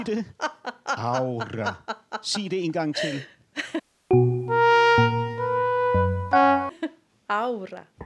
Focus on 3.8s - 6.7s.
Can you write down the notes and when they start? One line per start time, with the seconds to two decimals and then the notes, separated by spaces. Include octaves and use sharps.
4.11 B2 F#4
4.50 A#4
4.98 A#2
5.40 B4
5.94 F#2
6.33 C#4 F#5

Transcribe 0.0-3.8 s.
det? Aura. Sig det en gang til.